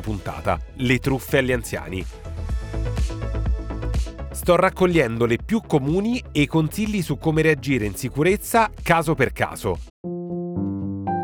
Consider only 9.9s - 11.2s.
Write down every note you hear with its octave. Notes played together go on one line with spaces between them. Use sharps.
F3
F3
G2
G2
F3 G5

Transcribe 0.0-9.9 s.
puntata, le truffe agli anziani. sto raccogliendo le più comuni e consigli su come reagire in sicurezza caso per caso,